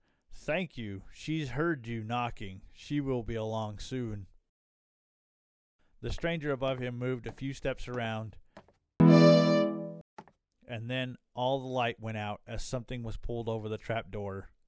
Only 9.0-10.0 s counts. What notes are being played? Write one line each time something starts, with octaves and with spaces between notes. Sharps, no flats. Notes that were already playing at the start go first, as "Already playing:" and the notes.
Already playing: E3 G#3 B3 E4
D5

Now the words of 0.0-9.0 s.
Thank you. She's heard you knocking. She will be along soon. The stranger above him moved a few steps around,